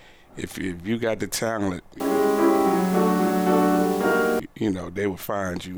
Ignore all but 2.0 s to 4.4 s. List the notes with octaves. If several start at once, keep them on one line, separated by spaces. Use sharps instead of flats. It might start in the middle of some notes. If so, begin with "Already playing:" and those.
Already playing: G#3 C#4 E4 G4
G#3
C#4 E4 G4
F#3
A3 D4 F#4 A4
F#3
A3 D4 F#4 A4
G3
A#3 D#4 F#4 A#4